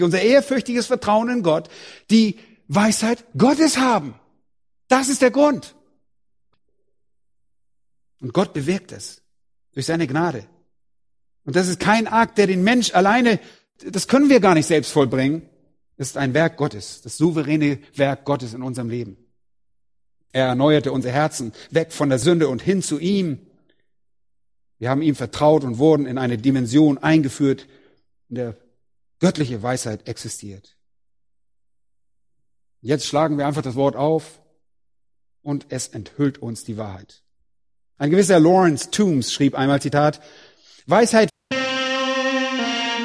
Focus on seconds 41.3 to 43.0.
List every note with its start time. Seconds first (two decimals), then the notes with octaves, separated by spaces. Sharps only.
41.52 C4
42.59 A#3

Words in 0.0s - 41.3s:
unser ehrfürchtiges Vertrauen in Gott, die Weisheit Gottes haben. Das ist der Grund. Und Gott bewirkt es durch seine Gnade. Und das ist kein Akt, der den Mensch alleine, das können wir gar nicht selbst vollbringen. Das ist ein Werk Gottes, das souveräne Werk Gottes in unserem Leben. Er erneuerte unser Herzen weg von der Sünde und hin zu ihm. Wir haben ihm vertraut und wurden in eine Dimension eingeführt, in der göttliche Weisheit existiert. Jetzt schlagen wir einfach das Wort auf und es enthüllt uns die Wahrheit. Ein gewisser Lawrence Toombs schrieb einmal Zitat, Weisheit